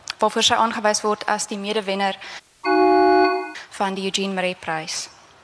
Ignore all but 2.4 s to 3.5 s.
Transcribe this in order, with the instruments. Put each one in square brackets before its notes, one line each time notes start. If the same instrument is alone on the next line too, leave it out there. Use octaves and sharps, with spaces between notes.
[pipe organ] D#4 F#4 F5 G#5 F#6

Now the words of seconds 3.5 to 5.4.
van die Eugene Marais Prys.